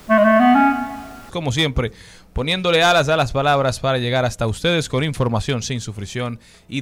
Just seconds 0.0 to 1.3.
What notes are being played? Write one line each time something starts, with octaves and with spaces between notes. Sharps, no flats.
A3
G#3
A3
B3
C#4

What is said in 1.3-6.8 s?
como siempre, poniéndole alas a las palabras para llegar hasta ustedes con información sin sufrición y